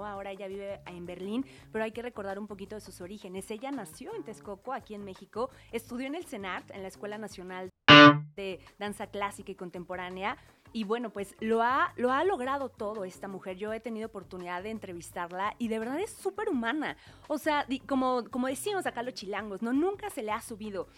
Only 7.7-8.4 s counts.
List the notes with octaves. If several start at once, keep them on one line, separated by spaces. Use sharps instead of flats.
D3